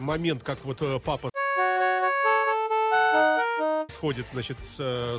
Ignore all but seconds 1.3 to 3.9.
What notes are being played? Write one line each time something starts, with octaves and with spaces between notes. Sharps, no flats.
C#5
F#4
C#5
C#5
A4
A4
A4
F#5
D#4
A#4
D#4